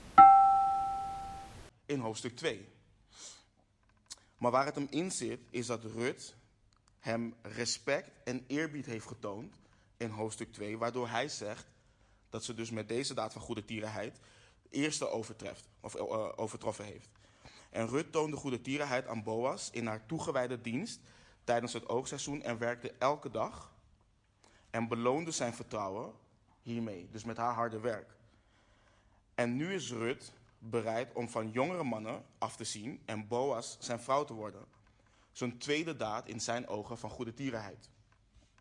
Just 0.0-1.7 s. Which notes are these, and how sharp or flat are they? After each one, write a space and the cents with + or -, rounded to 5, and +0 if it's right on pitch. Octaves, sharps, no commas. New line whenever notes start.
G5 +0 E6 +15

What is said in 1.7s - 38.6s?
in hoofdstuk 2. Maar waar het hem in zit, is dat Rut hem respect en eerbied heeft getoond in hoofdstuk 2, waardoor hij zegt dat ze dus met deze daad van goede tierenheid de eerste overtreft, of, uh, overtroffen heeft. En Rut toonde goede tierenheid aan Boas in haar toegewijde dienst tijdens het oogseizoen en werkte elke dag en beloonde zijn vertrouwen hiermee, dus met haar harde werk. En nu is Rut bereid om van jongere mannen af te zien en Boas zijn vrouw te worden. Zijn tweede daad in zijn ogen van goede tierenheid.